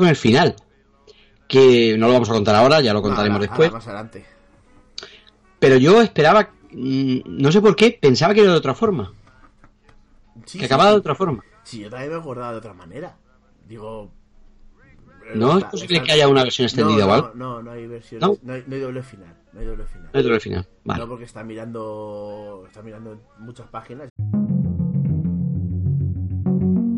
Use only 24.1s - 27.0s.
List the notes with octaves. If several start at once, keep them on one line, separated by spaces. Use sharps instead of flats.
G#2
C#3 G#3
C#3 F#3
F2 F3
C#3 F3
C#3 F#3
F3
F2 D#3
F2 F3
C#3
F#2
F#2
C#3
F#2
F#2
F#2
C#3 F#3
F#2 F#3
A#3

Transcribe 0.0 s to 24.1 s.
con el final, que no lo vamos a contar ahora, ya lo contaremos Ahora- después, ahora más adelante. pero yo esperaba, mm, no sé por qué, pensaba que era de otra forma, Sí, que sí, acababa sí. de otra forma. Sí, yo también me acordaba de otra manera. Digo. eh, ¿No es posible que haya una versión extendida no, o algo? No, no, no hay versión. ¿No? No, hay, no doble final. No hay doble final. No final, vale. No, porque está mirando está mirando muchas páginas